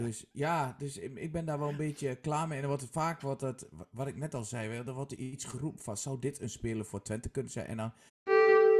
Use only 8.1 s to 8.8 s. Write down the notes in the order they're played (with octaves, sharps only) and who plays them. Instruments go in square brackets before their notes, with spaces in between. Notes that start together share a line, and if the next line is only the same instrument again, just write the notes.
[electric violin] G4 [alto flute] A4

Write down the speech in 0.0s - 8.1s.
Dus ja, dus ik, ik ben daar wel een beetje klaar mee. En wordt vaak, wat, het, wat ik net al zei, er wordt iets geroepen van, zou dit een speler voor Twente kunnen zijn? En dan